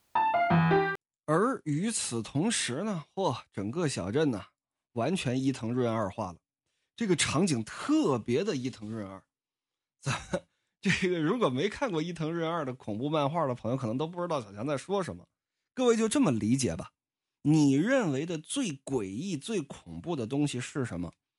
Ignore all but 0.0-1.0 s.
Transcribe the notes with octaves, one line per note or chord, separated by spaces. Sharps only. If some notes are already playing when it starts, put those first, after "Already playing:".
A5
F5
E2
G4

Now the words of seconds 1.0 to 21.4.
而与此同时呢，嚯，整个小镇呢完全伊藤润二化了，这个场景特别的伊藤润二。咱这个如果没看过伊藤润二的恐怖漫画的朋友，可能都不知道小强在说什么。各位就这么理解吧，你认为的最诡异、最恐怖的东西是什么？